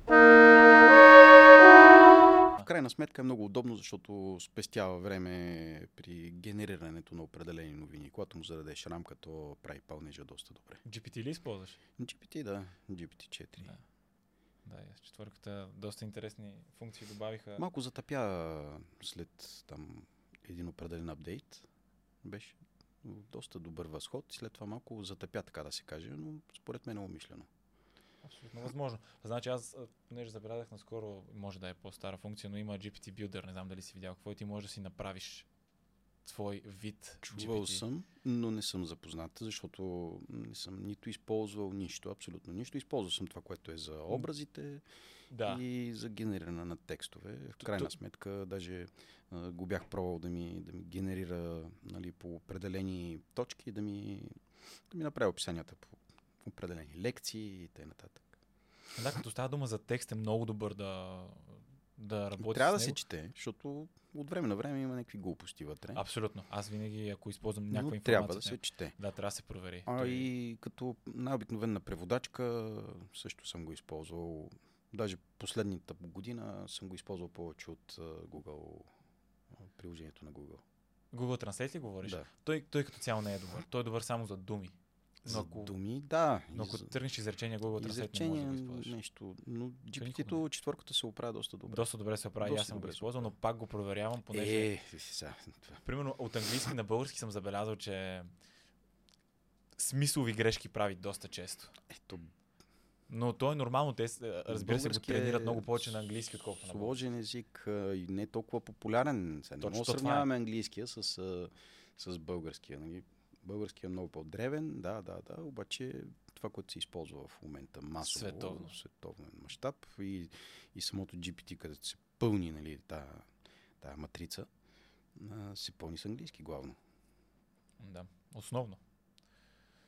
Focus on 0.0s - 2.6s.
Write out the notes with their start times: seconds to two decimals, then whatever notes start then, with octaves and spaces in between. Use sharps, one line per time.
0.11 A#3 D#4
0.90 C#5
1.62 E4 F#4